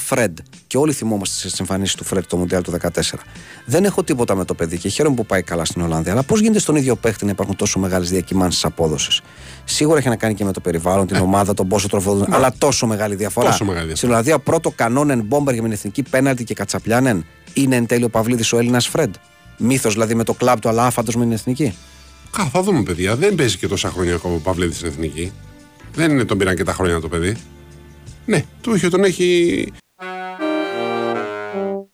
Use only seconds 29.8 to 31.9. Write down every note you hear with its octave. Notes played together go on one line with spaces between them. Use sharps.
F#3
F3 G3 D#4 G4
A#2
G#2
G3